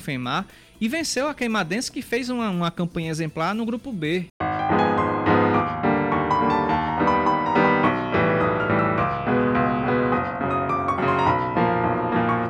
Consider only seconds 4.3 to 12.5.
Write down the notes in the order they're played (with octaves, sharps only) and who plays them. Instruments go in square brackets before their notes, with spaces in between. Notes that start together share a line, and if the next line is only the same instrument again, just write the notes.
[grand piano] G#1 F#5
G5
G#2 F3 G#3 B3
G#5
G#1 C6
G#2 F3 G#3 B3
D#2 D6
D3 G3 A#3
D#2 C#6
B5
D3 G3 A#3
A5
D#2 A5
A#5
D#3 G3 B3
B5
D#2 B5
A#5
D#3 G3 B3
B5
B1 C#6
A2 E3 G3
B1 D#6
F6
A2 E3 G3
E6
C#2 D6
B2 G#3 B3
C#2
B2 G#3 B3
F#1 D#6
F#2 C#3
D#6
F#1 D6
C#6
F#2 C#3
C6
A#5
B1 B5
A#2 F3 A#3
B1
A#2 F3 A#3
C#6